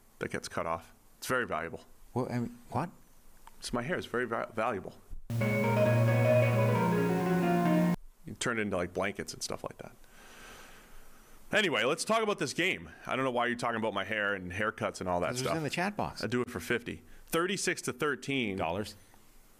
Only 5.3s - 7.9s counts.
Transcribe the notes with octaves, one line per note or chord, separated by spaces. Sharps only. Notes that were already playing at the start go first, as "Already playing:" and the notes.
Already playing: A#2
G#3 C#5
A#2 A#4
D#5
A#2 C#5
B3 C#5
D#5
A#2
C#5
G#3
B4
B4
F3 A#4
G#4
C#4
F#4
F3
F#4
A#3 F4
F3 D#4